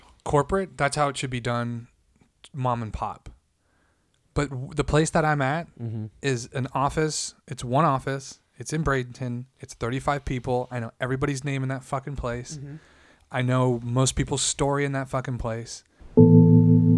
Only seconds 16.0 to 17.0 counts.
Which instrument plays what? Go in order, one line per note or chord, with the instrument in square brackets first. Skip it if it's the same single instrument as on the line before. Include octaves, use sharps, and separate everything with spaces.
[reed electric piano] A2 E3 B3 A4